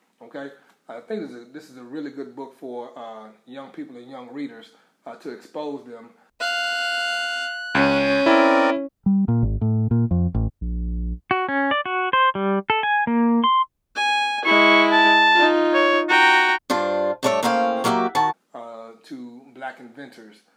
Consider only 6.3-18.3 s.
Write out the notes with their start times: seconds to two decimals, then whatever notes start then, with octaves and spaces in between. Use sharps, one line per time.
6.41 F5 F#6
7.75 C#2 C#4
8.26 C4 E4 A#4 D5
9.06 G3
9.28 A#2
9.43 G#1
9.61 A2
9.91 A#2
10.11 F2
10.34 A1
10.61 A#1
11.31 F#4
11.49 C#4
11.71 D5
11.86 F#4
12.13 C5
12.35 G3
12.70 A4
12.83 G#5
13.07 A#3
13.44 C6
13.96 G#5
14.45 G#3 E4 C#6
14.92 A5
15.35 D#4 F4
15.74 C#5
16.09 F#4 G5 A#5
16.70 G2 D4 F4 C5
17.23 G2 A3 D4 A#4 C#5 E5
17.43 A2 A#3 C#4 C5 F5 G5
17.84 F#3 A#3 F#4 G4 E5
18.15 D#3 F#4 A5